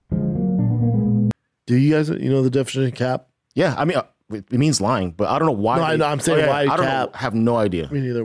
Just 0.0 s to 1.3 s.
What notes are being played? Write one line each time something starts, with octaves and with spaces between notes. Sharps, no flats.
D3 F3 G#3
F#3 A#3
A#2 D4
B3
A#3
G#3 B3
A#2